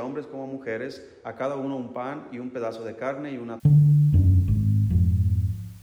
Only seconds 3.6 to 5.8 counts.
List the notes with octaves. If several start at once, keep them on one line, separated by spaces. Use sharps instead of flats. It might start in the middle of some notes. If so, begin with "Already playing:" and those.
D3
E1 F#2 D4
G#1
G#1 F2